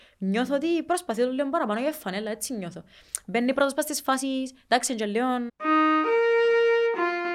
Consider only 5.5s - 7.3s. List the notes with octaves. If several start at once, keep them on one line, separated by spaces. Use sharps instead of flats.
D#4
A#4
F4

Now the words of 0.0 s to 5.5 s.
νιώθω ότι προσπαθεί το λίγο παραπάνω για φανέλα, έτσι νιώθω. Μπαίνει πρώτος πας στις φάσεις, εντάξει, είναι και λίγο,